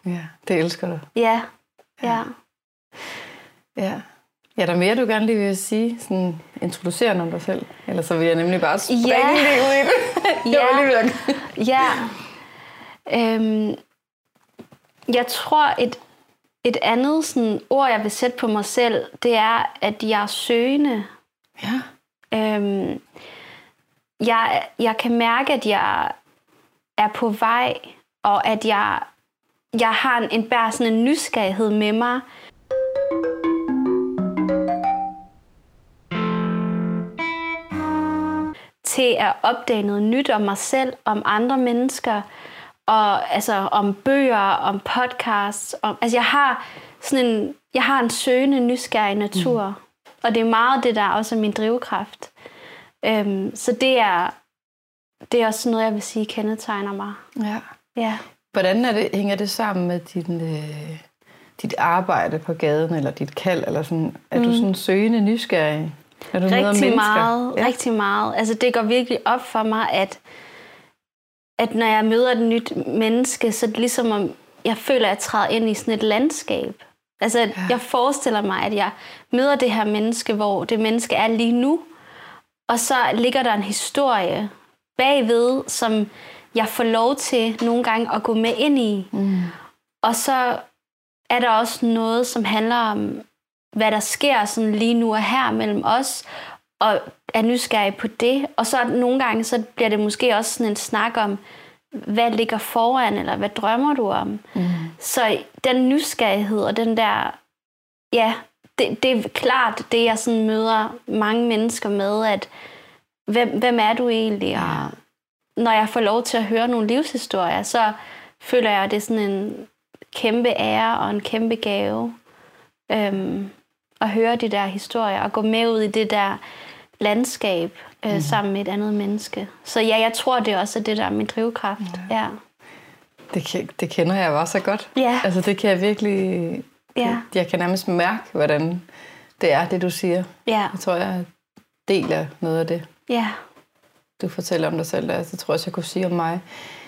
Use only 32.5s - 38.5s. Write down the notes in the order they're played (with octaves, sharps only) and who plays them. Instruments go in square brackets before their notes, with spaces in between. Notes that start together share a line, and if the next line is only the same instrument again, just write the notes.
[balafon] C5
C#5
E4
B4
E4
C4
F#4
F#3
D#4
C#5
F5
G5
[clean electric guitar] F3 A3
E4
[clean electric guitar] F#2 [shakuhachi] D#4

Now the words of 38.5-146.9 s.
til at opdage noget nyt om mig selv, om andre mennesker, og altså om bøger, om podcasts. Om, altså jeg har sådan en, jeg har en søgende, nysgerrig natur. Mm. Og det er meget det, der også er min drivkraft. Øhm, så det er, det er også noget, jeg vil sige, kendetegner mig. Ja. ja. Hvordan er det, hænger det sammen med din, øh, dit arbejde på gaden, eller dit kald? Eller sådan? Er mm. du sådan søgende, nysgerrig? Er du rigtig meget, ja. rigtig meget. Altså det går virkelig op for mig, at, at når jeg møder et nyt menneske, så er det ligesom om, jeg føler, at jeg træder ind i sådan et landskab. Altså, ja. jeg forestiller mig, at jeg møder det her menneske, hvor det menneske er lige nu, og så ligger der en historie bagved, som jeg får lov til nogle gange at gå med ind i. Mm. Og så er der også noget, som handler om, hvad der sker sådan lige nu og her mellem os, og er nysgerrig på det. Og så nogle gange, så bliver det måske også sådan en snak om, hvad ligger foran, eller hvad drømmer du om? Mm. Så den nysgerrighed og den der, ja, det, det er klart det, jeg sådan møder mange mennesker med, at hvem, hvem er du egentlig? Og når jeg får lov til at høre nogle livshistorier, så føler jeg, at det er sådan en kæmpe ære og en kæmpe gave øhm, at høre de der historier og gå med ud i det der landskab øh, mm. sammen med et andet menneske. Så ja, jeg tror, det er også det, der er min drivkraft. Ja. ja. Det, det kender jeg også så godt. Ja. Altså, det kan jeg virkelig... Ja. Jeg kan nærmest mærke, hvordan det er, det du siger. Ja. Jeg tror, jeg deler noget af det. Ja. Du fortæller om dig selv, der. Så tror jeg også, jeg kunne sige om mig.